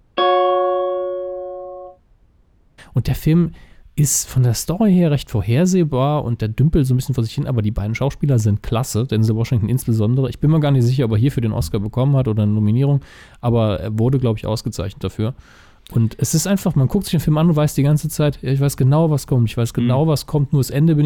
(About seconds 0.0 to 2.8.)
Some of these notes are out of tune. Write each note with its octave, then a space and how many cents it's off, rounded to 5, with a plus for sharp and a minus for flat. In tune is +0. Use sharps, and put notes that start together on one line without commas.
F#4 -40 C#5 +0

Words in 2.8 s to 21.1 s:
Und der Film ist von der Story her recht vorhersehbar und der dümpelt so ein bisschen vor sich hin, aber die beiden Schauspieler sind klasse, Denzel Washington insbesondere. Ich bin mir gar nicht sicher, ob er hierfür den Oscar bekommen hat oder eine Nominierung, aber er wurde, glaube ich, ausgezeichnet dafür. Und es ist einfach, man guckt sich den Film an und weiß die ganze Zeit, ja, ich weiß genau, was kommt, ich weiß genau, was kommt, nur das Ende bin